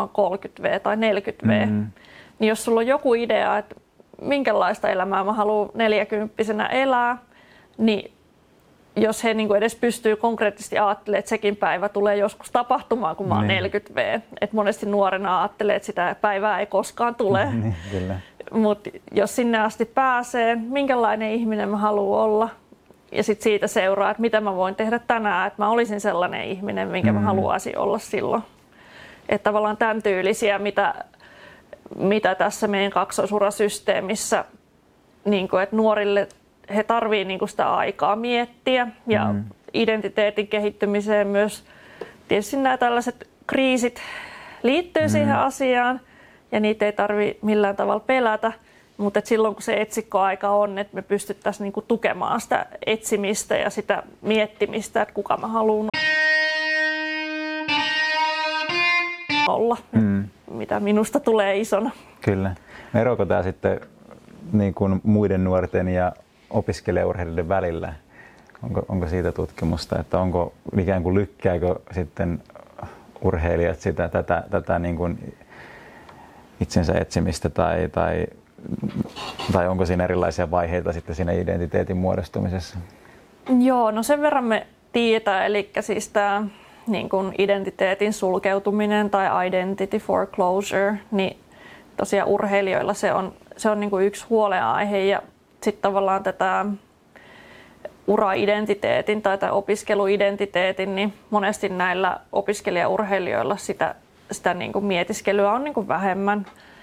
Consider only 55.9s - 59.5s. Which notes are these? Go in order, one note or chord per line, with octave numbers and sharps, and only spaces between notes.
D#4
D4
D#4
F4
D4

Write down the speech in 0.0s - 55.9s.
oon 30V tai 40V, hmm. niin jos sulla on joku idea, että minkälaista elämää mä haluan 40 elää, niin jos he niin kuin edes pystyy konkreettisesti ajattelemaan, että sekin päivä tulee joskus tapahtumaan, kun mä oon niin. 40V. Et monesti nuorena ajattelee, että sitä päivää ei koskaan tule. Niin, Mutta jos sinne asti pääsee, minkälainen ihminen mä haluan olla, ja sitten siitä seuraa, että mitä mä voin tehdä tänään, että mä olisin sellainen ihminen, minkä mm. mä haluaisin olla silloin. Että tavallaan tämän tyylisiä, mitä, mitä tässä meidän kaksoisurasysteemissä, niin kuin, että nuorille he tarvitsevat niin sitä aikaa miettiä ja mm. identiteetin kehittymiseen myös tietysti nämä tällaiset kriisit liittyy mm. siihen asiaan ja niitä ei tarvi millään tavalla pelätä, mutta et silloin kun se etsikkoaika on, että me pystyttäisiin niinku tukemaan sitä etsimistä ja sitä miettimistä, että kuka mä haluan